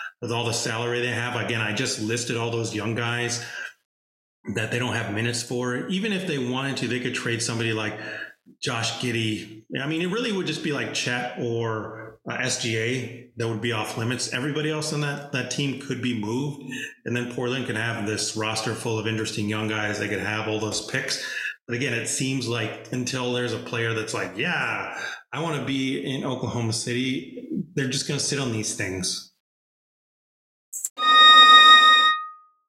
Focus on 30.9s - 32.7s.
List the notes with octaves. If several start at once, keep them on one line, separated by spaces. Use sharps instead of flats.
D#6 A#6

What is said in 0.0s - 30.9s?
with all the salary they have. Again, I just listed all those young guys that they don't have minutes for. Even if they wanted to, they could trade somebody like Josh Giddey. I mean, it really would just be like Chet or uh, SGA that would be off limits. Everybody else on that that team could be moved, and then Portland can have this roster full of interesting young guys. They could have all those picks. But again, it seems like until there's a player that's like, yeah, I want to be in Oklahoma City, they're just going to sit on these things.